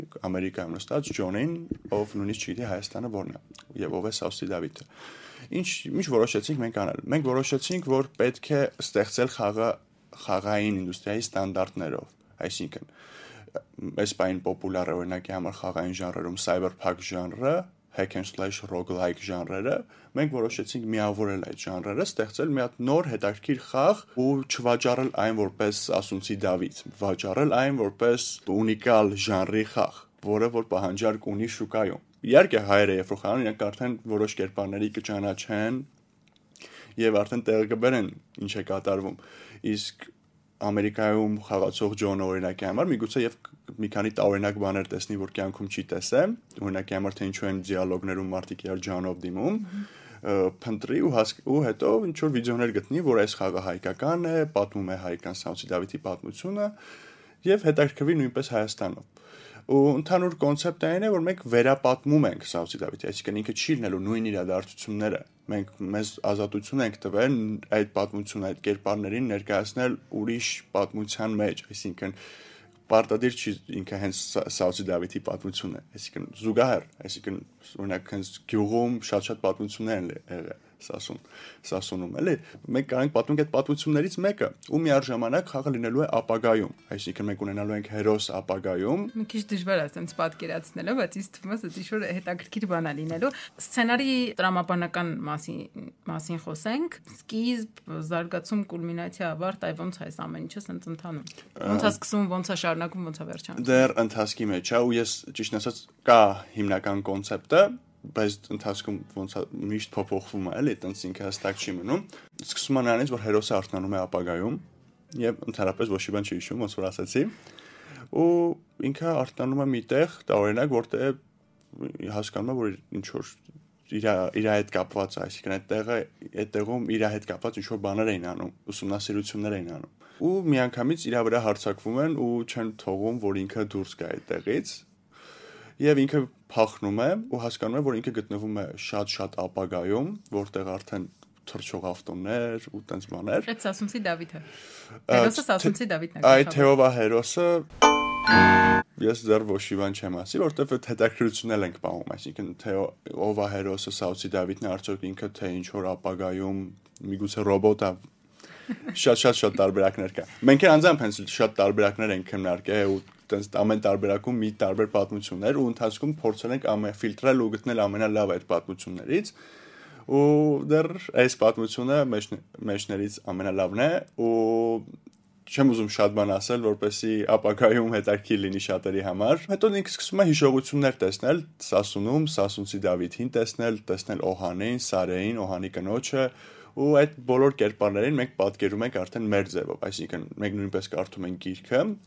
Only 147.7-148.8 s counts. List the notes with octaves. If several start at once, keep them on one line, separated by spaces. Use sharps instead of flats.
B3 D4 A4 C6 D7
F#2 D#3 A#3 A5 F#6 G#6